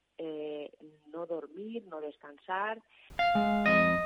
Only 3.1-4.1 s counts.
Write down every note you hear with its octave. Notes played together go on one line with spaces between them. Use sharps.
F5
G#3
F2 D#5